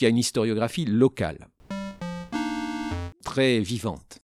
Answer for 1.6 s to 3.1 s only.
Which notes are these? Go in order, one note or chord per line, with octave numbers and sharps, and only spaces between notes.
G3
F3
A#3 D4 D#4
F2